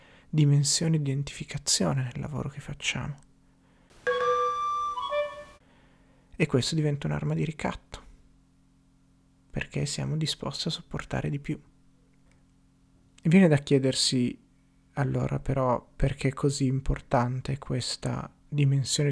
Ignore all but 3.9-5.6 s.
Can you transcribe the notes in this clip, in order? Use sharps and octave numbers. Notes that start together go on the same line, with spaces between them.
B4 C#6
B4 D6
B5
C#6
D5